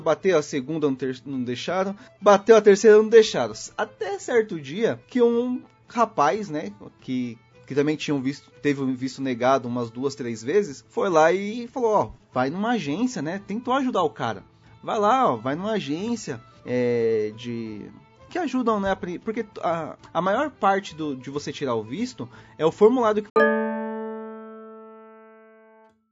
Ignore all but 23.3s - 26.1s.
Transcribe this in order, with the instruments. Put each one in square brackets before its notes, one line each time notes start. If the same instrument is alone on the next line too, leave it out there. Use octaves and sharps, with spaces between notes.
[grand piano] A3 [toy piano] A4 D5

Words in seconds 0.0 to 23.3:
Bateu a segunda, não, não deixaram. Bateu a terceira, não deixaram. Até certo dia que um rapaz, né, que, que também tinha um visto, teve visto negado umas duas, três vezes, foi lá e falou, ó, vai numa agência, né? Tentou ajudar o cara. Vai lá, ó, vai numa agência é, de que ajudam, né? Porque a, a maior parte do, de você tirar o visto é o formulário que